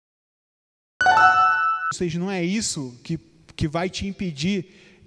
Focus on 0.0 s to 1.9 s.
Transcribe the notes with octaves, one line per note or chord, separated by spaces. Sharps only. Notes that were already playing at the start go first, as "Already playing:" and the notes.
F#6
F#5
A5
E6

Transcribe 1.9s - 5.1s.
seja, não é isso que, que vai te impedir